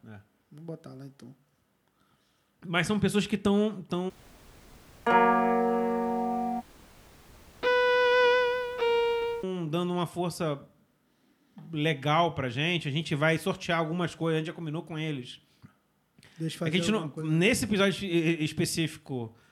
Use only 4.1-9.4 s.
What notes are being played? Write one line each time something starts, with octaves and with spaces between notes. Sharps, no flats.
F#3 A#3
B4
A#4